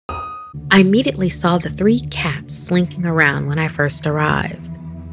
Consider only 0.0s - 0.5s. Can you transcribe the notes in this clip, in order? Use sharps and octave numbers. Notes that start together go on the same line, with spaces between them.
D#6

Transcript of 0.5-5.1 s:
I immediately saw the three cats slinking around when I first arrived.